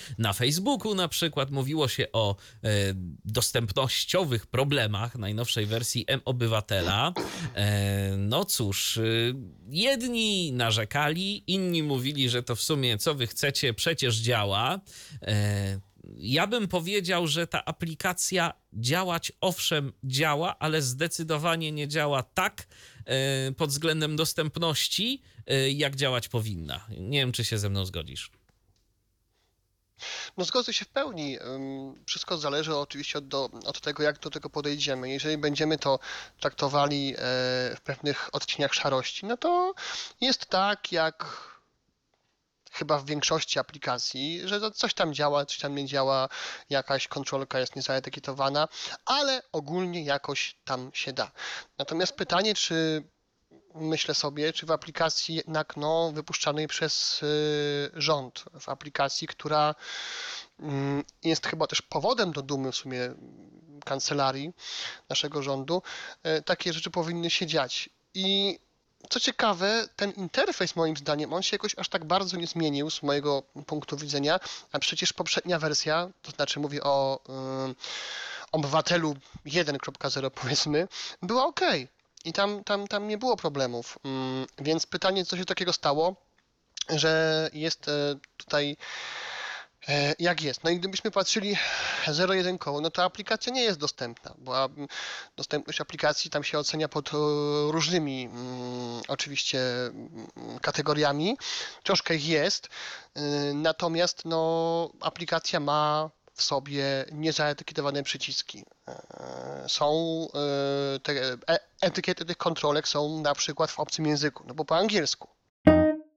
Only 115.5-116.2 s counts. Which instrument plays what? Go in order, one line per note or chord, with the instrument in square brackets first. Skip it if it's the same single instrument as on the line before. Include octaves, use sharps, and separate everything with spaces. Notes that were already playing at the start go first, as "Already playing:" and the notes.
[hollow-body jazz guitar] F2 D#4